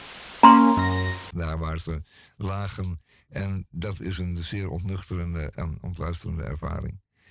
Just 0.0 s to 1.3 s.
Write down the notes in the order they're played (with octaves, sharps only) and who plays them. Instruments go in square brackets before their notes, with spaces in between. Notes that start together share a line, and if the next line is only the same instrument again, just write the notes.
[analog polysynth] A#3 C#4 [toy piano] A#5 C6
[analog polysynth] F#2 A#6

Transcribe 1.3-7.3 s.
daar waar ze lagen. En dat is een zeer ontnuchterende en ontluisterende ervaring.